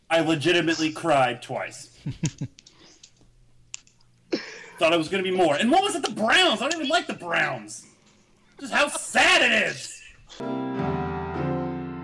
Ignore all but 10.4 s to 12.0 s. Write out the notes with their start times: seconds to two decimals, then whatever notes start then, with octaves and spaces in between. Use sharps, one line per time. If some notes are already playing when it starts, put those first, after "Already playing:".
Already playing: C3 G3 A#3 E4
10.74 E2 D3 G3
11.34 D3 F3 C4